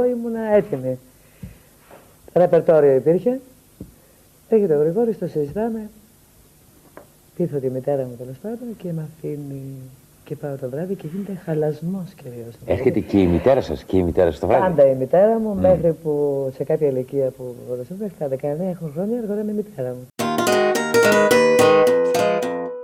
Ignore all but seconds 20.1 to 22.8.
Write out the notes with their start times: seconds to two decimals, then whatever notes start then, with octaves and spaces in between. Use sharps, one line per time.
20.19 D#2 F4
20.38 F4
20.47 G#3 F#4
20.52 D#3
20.75 D#2 A#4
20.94 A#4
21.03 D#3 G#3
21.12 B4
21.31 D#2 B4
21.59 D#3 G#3
21.87 F2
22.14 F3 G#3
22.43 F2